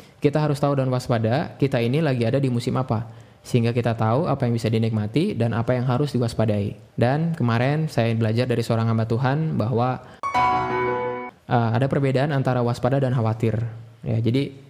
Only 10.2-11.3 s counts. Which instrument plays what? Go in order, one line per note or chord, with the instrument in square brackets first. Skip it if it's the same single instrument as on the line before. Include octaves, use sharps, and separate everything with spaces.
[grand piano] C#6
B1 F#5 B5
B1
B2
B3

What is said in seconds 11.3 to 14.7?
uh, ada perbedaan antara waspada dan khawatir. Ya, jadi